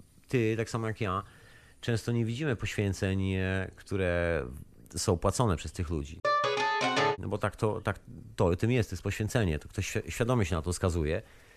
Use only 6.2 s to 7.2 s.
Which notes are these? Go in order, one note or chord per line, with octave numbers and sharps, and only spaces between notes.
D5
G#4 B4 C#5
G#4 A4
C4 F#4 F#5
A2 D3 G#4 A4